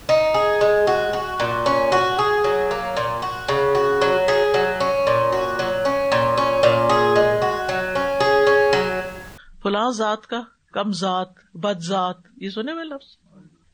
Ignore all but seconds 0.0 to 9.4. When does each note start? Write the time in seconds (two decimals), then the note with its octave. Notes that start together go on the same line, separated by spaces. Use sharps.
0.09 D#4
0.34 G#4
0.61 G#3
0.87 F#4
1.13 F#4
1.40 A#2
1.66 C#4
1.92 F#4
2.19 G#4
2.44 F#3
2.71 A#3
2.97 A#2
3.22 F#4
3.48 C#3
3.75 F#4
4.02 F#3
4.28 G#4
4.54 F#3
4.80 C#4
5.07 A#2
5.32 F#4
5.59 F#3
5.85 C#4
6.12 A#2
6.37 C#4
6.63 A#2
6.89 G#4
7.16 G#3
7.42 F#4
7.69 F#3
7.95 C#4
8.20 G#4
8.47 C#4
8.73 F#3